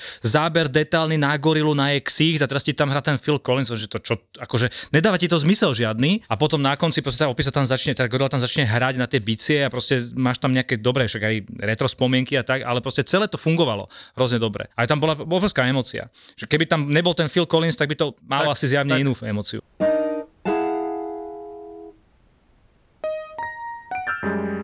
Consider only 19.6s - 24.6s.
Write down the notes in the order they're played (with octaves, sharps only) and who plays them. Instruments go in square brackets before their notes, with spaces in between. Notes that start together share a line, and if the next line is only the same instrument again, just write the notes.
[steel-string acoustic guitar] D4 D#4 A#4 D#5
E4 G#4 F5 F#5 A5
[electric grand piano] D#5
A#5 A#6
F#5 D7
E6 F6 G6 A6
F#2 G3 G#3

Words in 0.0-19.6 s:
záber detálny na gorilu, na jej ksích a teraz ti tam hrá ten Phil Collins, že to čo, akože nedáva ti to zmysel žiadny a potom na konci proste tá opisa tam začne, tá gorila tam začne hrať na tie bicie a proste máš tam nejaké dobré, však aj retro spomienky a tak, ale proste celé to fungovalo hrozne dobre. Aj tam bola obrovská emocia. Že keby tam nebol ten Phil Collins, tak by to malo Tak- asi zjavne tak- inú emociu.